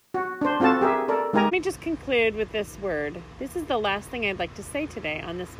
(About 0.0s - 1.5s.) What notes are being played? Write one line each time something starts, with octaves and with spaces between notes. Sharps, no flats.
F#4
D4 C5
C4 F4 F#4 A4 A5
G4 G#4 A#4 E5
A4 A#4 D5
G#3 D#4 G4 A#4 G#5 A#5